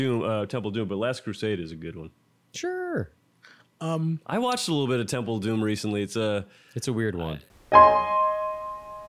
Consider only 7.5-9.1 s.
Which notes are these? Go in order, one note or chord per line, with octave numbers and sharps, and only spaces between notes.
D#5 G#5 C6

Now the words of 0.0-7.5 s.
Doom uh, Temple Doom, but Last Crusade is a good one. sure, I watched a little bit of Temple Doom recently. It's a it's a weird one.